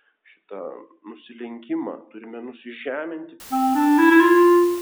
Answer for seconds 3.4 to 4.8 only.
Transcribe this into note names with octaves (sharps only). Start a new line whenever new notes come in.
C4
D4
E4
E4
F4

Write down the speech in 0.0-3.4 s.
šitą nusilenkimą, turime nusižeminti